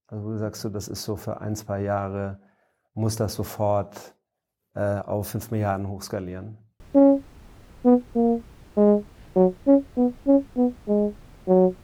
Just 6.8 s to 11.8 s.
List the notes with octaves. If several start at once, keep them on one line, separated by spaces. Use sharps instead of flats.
C#4
B3
A#3
G#3
F#3
C#4
B3
C#4
B3
G#3
F#3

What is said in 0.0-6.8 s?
Also du sagst so, das ist so für ein, zwei Jahre, muss das sofort äh, auf fünf Milliarden hochskalieren.